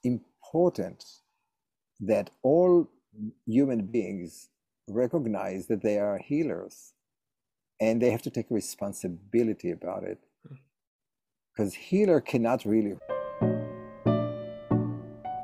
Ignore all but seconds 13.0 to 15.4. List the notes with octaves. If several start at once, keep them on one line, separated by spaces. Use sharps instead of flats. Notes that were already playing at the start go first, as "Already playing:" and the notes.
Already playing: C#5 D#5
C5 D5
A#2 F3 A3 D4 F#4 C#5 D#5
A#2 F3 A3 D4 F#4 D5 E5
A#2 F3 A3 D4 F#4
F#5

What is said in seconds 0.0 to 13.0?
important that all human beings recognize that they are healers and they have to take responsibility about it. Because healer cannot really